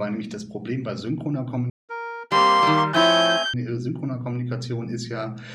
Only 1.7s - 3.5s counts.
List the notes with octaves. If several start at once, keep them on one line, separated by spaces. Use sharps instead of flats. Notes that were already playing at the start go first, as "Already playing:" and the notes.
A#4
G3 A#3 C4 G4 C6
D#3 G3
F3 A3 C4 E4 C#5 G#5 G6